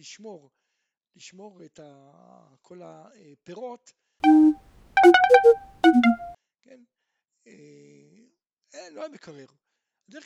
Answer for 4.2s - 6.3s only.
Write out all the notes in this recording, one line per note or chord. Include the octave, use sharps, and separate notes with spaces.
D#4 G5
G5
F4 F#5
F#5
G5
B4
G5
A#4
E4 F#5
B3
A#3 F5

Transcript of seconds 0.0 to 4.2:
לשמור, לשמור את ה, כל הפירות,